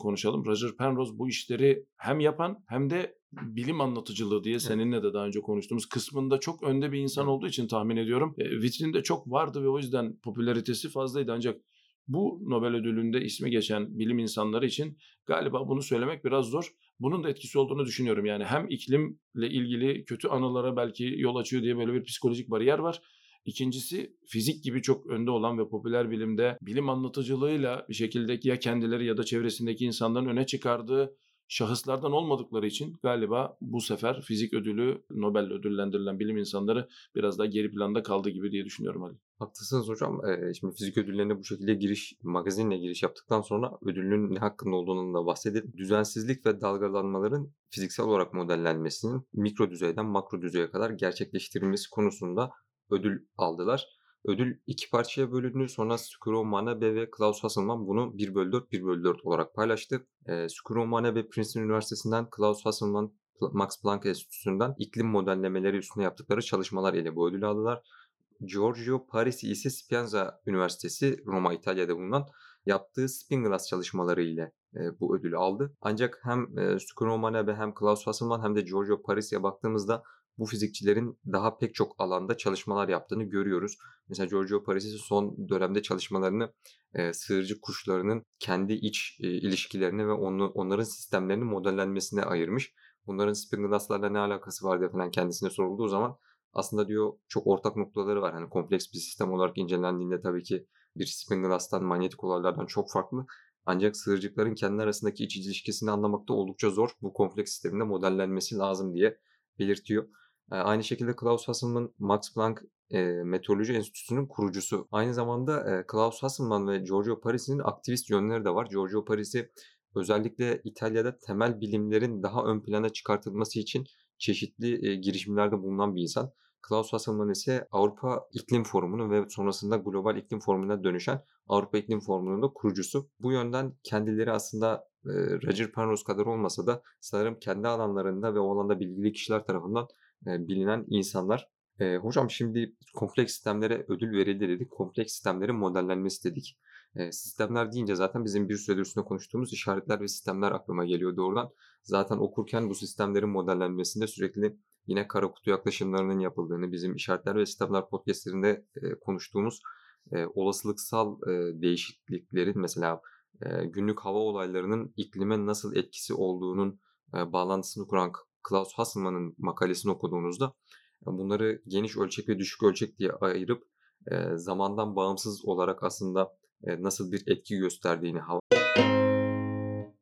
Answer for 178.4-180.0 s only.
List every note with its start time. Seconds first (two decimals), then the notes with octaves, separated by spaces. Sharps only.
178.51 B4 D#5
178.76 G#2 C4